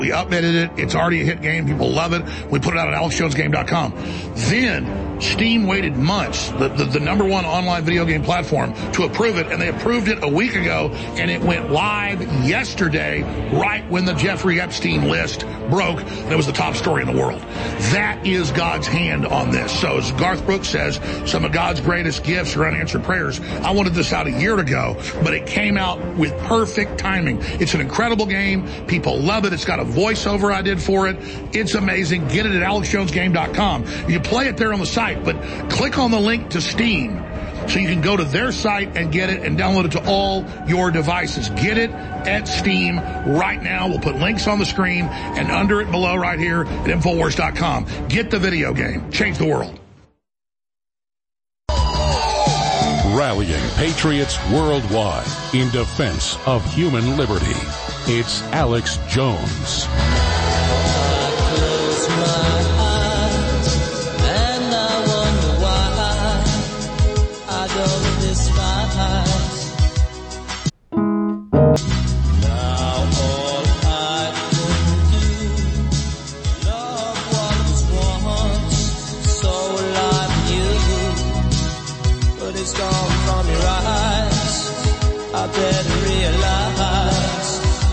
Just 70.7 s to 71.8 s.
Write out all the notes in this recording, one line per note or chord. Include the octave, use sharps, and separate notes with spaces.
G#3 E4
E1 D3 A#3 A#4 D#5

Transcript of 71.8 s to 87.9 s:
You, gone from your eyes. I better